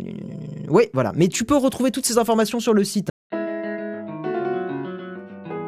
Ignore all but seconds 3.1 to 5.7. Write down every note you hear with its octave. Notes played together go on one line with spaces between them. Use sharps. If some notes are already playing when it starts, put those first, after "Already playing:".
G#3 E4
G#3
G#3
G#3
G#2
D#3
A3 F#4
C#2 F4
F#4
F#3
C#3
F#3
F#3
G2
G2
E3 G#4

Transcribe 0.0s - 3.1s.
Oui, voilà. Mais tu peux retrouver toutes ces informations sur le site.